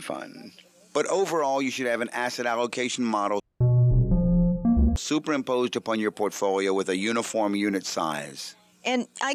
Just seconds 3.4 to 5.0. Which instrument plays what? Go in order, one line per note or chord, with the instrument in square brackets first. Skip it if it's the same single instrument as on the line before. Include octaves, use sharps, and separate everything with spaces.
[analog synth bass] B2
D#1
F3
A#3
C#2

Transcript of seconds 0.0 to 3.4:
fund. But overall, you should have an asset allocation model